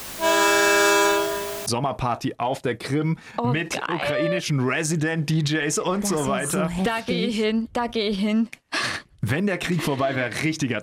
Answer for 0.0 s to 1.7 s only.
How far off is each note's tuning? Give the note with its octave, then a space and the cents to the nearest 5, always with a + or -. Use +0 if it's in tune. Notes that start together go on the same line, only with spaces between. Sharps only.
G#3 -45 E4 +0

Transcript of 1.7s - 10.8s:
Sommerparty auf der Krim Oh, mit geil. ukrainischen Resident-DJs und Das so weiter. so Da gehe ich hin, da gehe ich hin. Wenn der Krieg vorbei wäre, richtiger